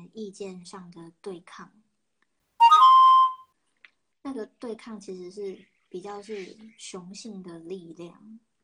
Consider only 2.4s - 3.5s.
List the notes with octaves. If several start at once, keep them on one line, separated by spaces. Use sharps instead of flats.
A#5
D#6
C6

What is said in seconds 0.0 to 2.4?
意见上的对抗，